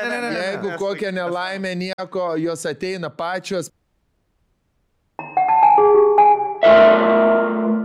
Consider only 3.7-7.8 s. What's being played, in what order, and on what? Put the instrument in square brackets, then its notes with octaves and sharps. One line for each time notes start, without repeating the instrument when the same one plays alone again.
[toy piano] A#5
F#5
A5
G#5
G#4
G4
G#5
[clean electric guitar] A3 F4 A#4 B4 E5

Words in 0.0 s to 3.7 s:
ne, ne, ne. Jeigu kokia nelaimė, nieko, jos ateina pačios,